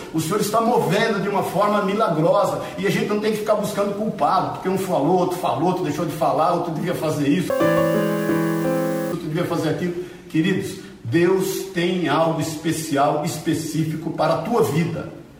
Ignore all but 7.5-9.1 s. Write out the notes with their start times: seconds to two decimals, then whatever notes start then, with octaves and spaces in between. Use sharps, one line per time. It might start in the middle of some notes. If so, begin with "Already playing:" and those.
Already playing: C4 C5 C#5
7.60 E3 D5
7.77 C#5
7.94 G#3
8.29 E3
8.64 C4